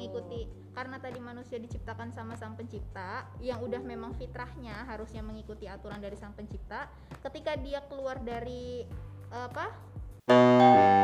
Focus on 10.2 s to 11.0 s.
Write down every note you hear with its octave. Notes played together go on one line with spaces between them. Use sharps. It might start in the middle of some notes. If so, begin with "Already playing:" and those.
B2 D#5
G5
G2